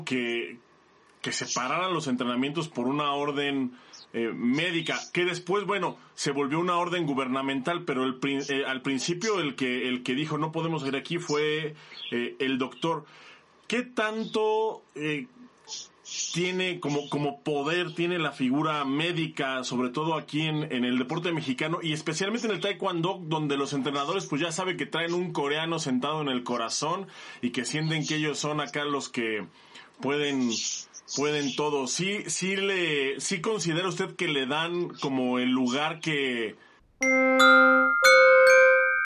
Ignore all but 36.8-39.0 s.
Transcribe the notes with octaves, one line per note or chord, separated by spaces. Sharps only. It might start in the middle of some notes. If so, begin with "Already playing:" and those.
C4 C7
D#6 F6
C5 D#6 F#6 C#7
G6 D7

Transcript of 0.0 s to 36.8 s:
Que, que se pararan los entrenamientos por una orden eh, médica, que después, bueno, se volvió una orden gubernamental, pero el, eh, al principio el que, el que dijo no podemos ir aquí fue eh, el doctor. ¿Qué tanto eh, tiene como, como poder, tiene la figura médica, sobre todo aquí en, en el deporte mexicano y especialmente en el taekwondo, donde los entrenadores pues ya saben que traen un coreano sentado en el corazón y que sienten que ellos son acá los que pueden pueden todo. Sí, sí le, sí considera usted que le dan como el lugar que,